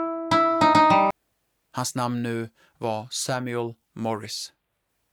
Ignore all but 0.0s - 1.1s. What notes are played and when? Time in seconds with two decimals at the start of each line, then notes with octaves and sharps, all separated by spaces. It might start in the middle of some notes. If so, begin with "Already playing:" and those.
Already playing: E4
0.31 E4
0.61 D#4
0.75 D#4
0.90 G3